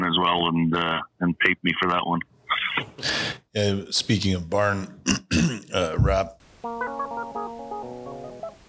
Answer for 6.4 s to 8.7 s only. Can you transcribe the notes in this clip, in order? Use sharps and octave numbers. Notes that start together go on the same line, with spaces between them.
A#3
B4
C#4
C#5
A#3
A#4
A#3 G#4
C#4
G#4
B2
C#3 C#5
D#5
G#3
E5